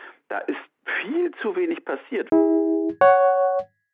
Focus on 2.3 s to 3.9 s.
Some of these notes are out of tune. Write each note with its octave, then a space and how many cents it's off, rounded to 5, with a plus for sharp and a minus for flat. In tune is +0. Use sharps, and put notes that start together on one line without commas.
E4 -25 G#4 -35
C#5 +5 F#5 +5